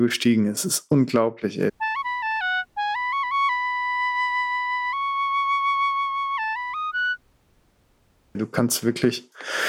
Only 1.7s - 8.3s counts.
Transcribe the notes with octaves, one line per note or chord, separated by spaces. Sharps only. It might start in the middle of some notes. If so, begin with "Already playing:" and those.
A5
C#6
B5
A5
F#5
G#5
B5
C#6
B5
C#6
B5
C#6
A5
B5
D#6
F#6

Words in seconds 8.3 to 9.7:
Du kannst wirklich,